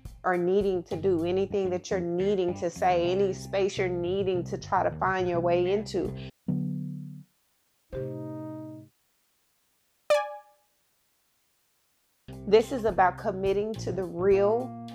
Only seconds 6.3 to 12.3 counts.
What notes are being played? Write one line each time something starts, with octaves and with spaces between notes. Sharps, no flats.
D3 F#3 B3
A2 C3 D#4 G4 C5
D5 G#5